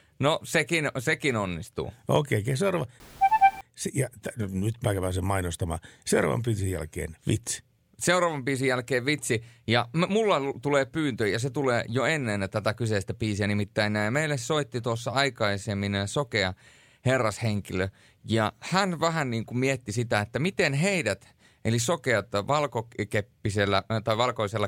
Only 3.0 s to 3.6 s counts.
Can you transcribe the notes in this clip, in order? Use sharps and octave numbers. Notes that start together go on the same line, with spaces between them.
G5
A5
G5